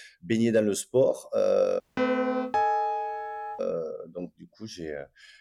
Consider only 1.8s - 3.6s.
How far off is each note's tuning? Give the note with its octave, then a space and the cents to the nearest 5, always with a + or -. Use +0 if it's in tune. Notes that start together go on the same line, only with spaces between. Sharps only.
A3 +0 C4 -35 B4 +25
A4 +0 D#5 +0 G#5 +0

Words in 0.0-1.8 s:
baigné dans le sport.